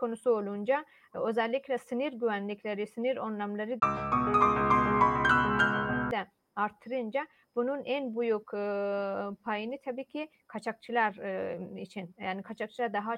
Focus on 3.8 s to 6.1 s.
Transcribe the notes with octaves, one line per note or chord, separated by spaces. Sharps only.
C#2 D6 E6
C#2
B2 C#6 D#6
G#3
D#6
C#2 C6 D6
C#2
B2 C6 D6
G#3
C#2 B5 C#6
C#2
G6
B2 E6 F#6
G#3
C#2 F6 G6
C#2
B2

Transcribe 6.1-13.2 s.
de arttırınca bunun en büyük e, payını tabii ki kaçakçılar e, için. Yani kaçakçılar daha